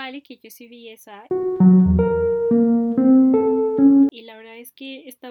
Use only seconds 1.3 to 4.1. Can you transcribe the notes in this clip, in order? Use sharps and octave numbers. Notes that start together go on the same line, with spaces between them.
F#4
F#3
E2
A#4
A#3
C4
A4
C#4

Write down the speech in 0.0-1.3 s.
a Ali que yo sí vi esa